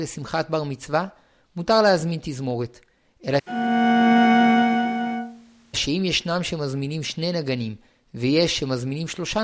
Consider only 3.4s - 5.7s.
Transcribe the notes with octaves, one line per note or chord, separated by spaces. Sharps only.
A#3 F#5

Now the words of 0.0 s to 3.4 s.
לשמחת בר מצווה, מותר להזמין תזמורת. אלא